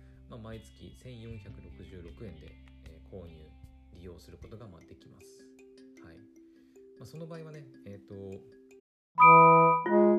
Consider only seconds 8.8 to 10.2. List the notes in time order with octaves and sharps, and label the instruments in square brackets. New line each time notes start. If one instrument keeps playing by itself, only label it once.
[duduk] E3 [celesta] B5 D#6 D7
[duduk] G#3 [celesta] F4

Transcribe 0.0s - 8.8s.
まあ、毎月1466円で、え、購入 利用することがまできます。はいまあ、その場合はね、えっ、ー、と